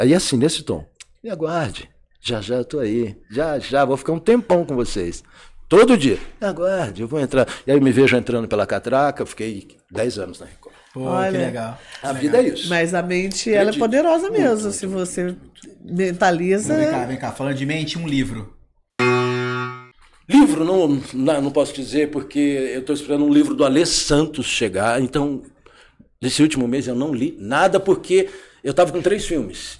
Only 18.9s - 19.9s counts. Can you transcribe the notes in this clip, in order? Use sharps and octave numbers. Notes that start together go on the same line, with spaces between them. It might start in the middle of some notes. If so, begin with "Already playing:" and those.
B2 F#4 C7 D#7